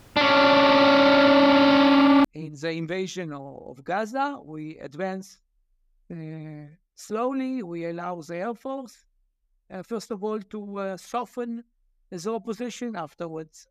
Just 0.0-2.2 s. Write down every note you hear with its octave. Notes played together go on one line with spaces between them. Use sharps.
C#4 D4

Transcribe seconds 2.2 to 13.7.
in the invasion of, of Gaza. We advance uh, slowly. We allow the Air Force, uh, first of all, to uh, soften the opposition. Afterwards,